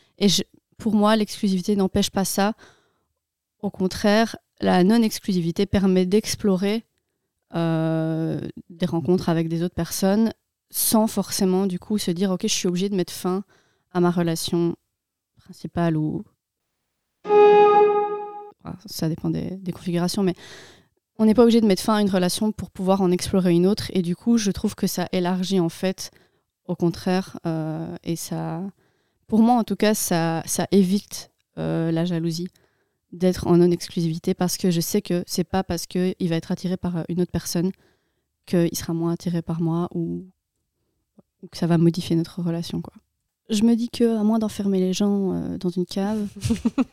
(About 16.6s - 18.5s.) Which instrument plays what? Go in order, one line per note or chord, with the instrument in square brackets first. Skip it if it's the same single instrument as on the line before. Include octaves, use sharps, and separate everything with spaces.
[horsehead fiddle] G#4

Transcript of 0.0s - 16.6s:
Et pour moi, l'exclusivité n'empêche pas ça. Au contraire, la non-exclusivité permet d'explorer euh, des rencontres avec des autres personnes sans forcément du coup se dire ok je suis obligé de mettre fin à ma relation principale ou